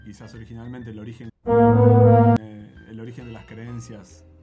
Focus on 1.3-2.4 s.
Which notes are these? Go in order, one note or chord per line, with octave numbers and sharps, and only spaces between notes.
A2 A#3
B3
A#3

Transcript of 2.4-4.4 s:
de- el origen de las creencias